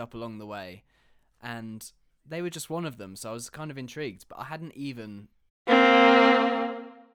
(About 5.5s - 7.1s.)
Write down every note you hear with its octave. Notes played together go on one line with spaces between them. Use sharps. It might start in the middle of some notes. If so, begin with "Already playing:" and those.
A#3 C4